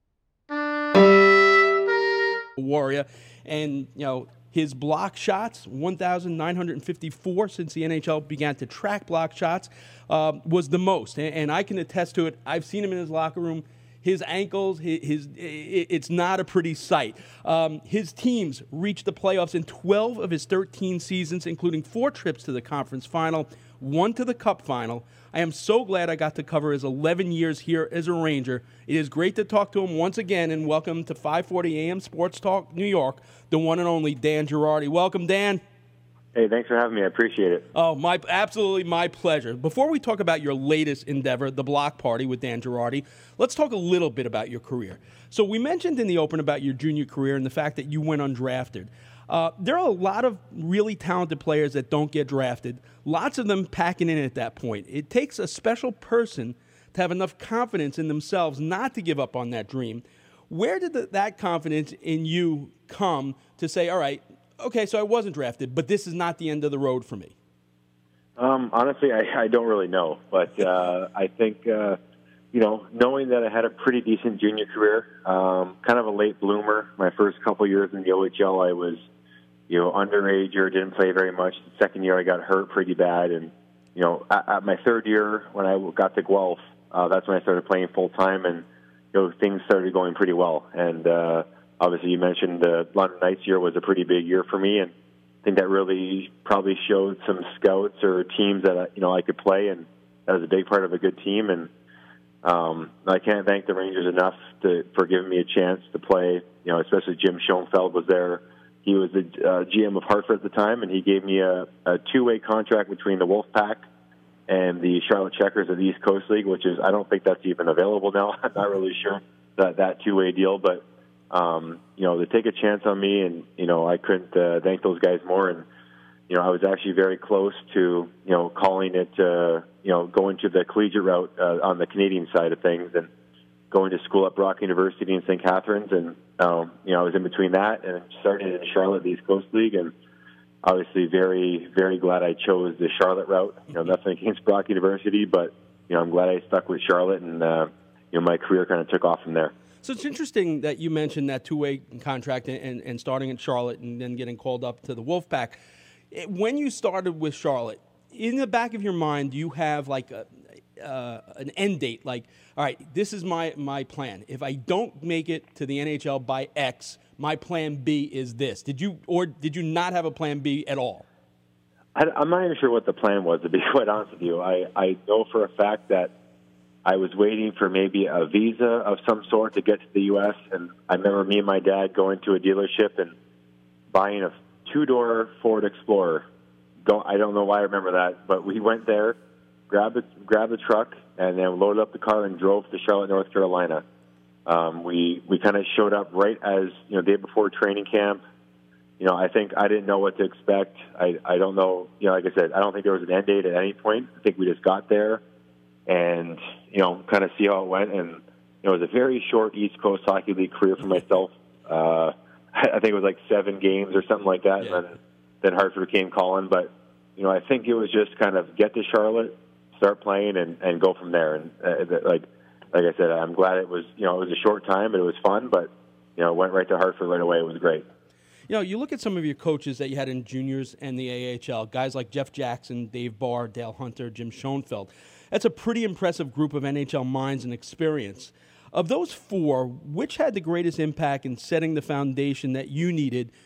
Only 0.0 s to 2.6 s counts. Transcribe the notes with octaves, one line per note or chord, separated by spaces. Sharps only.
D4
G3 E5
A#4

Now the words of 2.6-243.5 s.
warrior. And, you know, his block shots, 1,954 since the NHL began to track block shots, uh, was the most. And, and I can attest to it. I've seen him in his locker room his ankles, his, his, it's not a pretty sight. Um, his teams reached the playoffs in 12 of his 13 seasons, including four trips to the conference final, one to the cup final. I am so glad I got to cover his 11 years here as a Ranger. It is great to talk to him once again, and welcome to 540 AM Sports Talk New York, the one and only Dan Girardi. Welcome, Dan. Hey, thanks for having me. I appreciate it. Oh, my absolutely my pleasure. Before we talk about your latest endeavor, the Block Party with Dan Girardi, let's talk a little bit about your career. So we mentioned in the open about your junior career and the fact that you went undrafted. Uh, there are a lot of really talented players that don't get drafted. Lots of them packing in at that point. It takes a special person to have enough confidence in themselves not to give up on that dream. Where did the, that confidence in you come to say, all right, okay, so I wasn't drafted, but this is not the end of the road for me? Um, honestly, I, I don't really know, but uh, I think uh, you know, knowing that I had a pretty decent junior career, um, kind of a late bloomer. My first couple years in the OHL, I was you know underage or didn't play very much. The second year, I got hurt pretty bad, and you know, at, at my third year when I got to Guelph, uh, that's when I started playing full time, and you know, things started going pretty well. And uh, obviously you mentioned the London Knights year was a pretty big year for me, and I think that really probably showed some scouts or teams that you know I could play, and that was a big part of a good team. And um, I can't thank the Rangers enough to, for giving me a chance to play. You know, especially Jim Schoenfeld was there. He was the uh, GM of Hartford at the time, and he gave me a, a two-way contract between the Wolfpack and the Charlotte Checkers of the East Coast League, which is I don't think that's even available now. I'm not really sure that that two-way deal, but um, you know, to take a chance on me, and you know, I couldn't uh, thank those guys more. And you know, I was actually very close to you know calling it, uh, you know, going to the collegiate route uh, on the Canadian side of things, and going to school at Brock University in St. Catharines, and um, you know, I was in between that and starting in Charlotte, the East Coast League, and obviously very, very glad I chose the Charlotte route. You know, nothing against Brock University, but you know, I'm glad I stuck with Charlotte, and uh, you know, my career kind of took off from there. So it's interesting that you mentioned that two-way contract and, and starting in Charlotte and then getting called up to the Wolfpack. When you started with Charlotte, in the back of your mind, do you have like a, uh, an end date? Like, all right, this is my my plan. If I don't make it to the NHL by X, my plan B is this. Did you or did you not have a plan B at all? I, I'm not even sure what the plan was. To be quite honest with you, I I know for a fact that I was waiting for maybe a visa of some sort to get to the U.S. And I remember me and my dad going to a dealership and buying a two-door Ford Explorer. Don't I don't know why I remember that, but we went there, grabbed the, grabbed the truck, and then loaded up the car and drove to Charlotte, North Carolina. Um, we we kind of showed up right as you know day before training camp. You know, I think I didn't know what to expect. I I don't know. You know, like I said, I don't think there was an end date at any point. I think we just got there and you know, kind of see how it went. And you know, it was a very short East Coast Hockey League career for myself. Uh, I think it was like seven games or something like that. Yeah. And then, then Hartford came calling, but you know, I think it was just kind of get to Charlotte, start playing, and and go from there. And uh, like like I said, I'm glad it was you know it was a short time, but it was fun. But you know, went right to Hartford right away. It was great. You know, you look at some of your coaches that you had in juniors and the AHL, guys like Jeff Jackson, Dave Barr, Dale Hunter, Jim Schoenfeld. That's a pretty impressive group of NHL minds and experience. Of those four, which had the greatest impact in setting the foundation that you needed